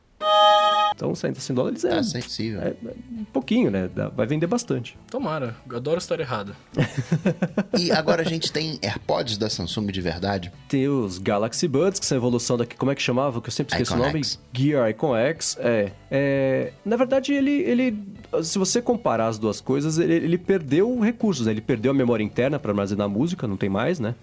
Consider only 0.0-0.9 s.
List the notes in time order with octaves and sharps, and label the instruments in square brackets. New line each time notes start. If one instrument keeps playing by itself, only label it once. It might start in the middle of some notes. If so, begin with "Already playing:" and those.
[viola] D#5 G#5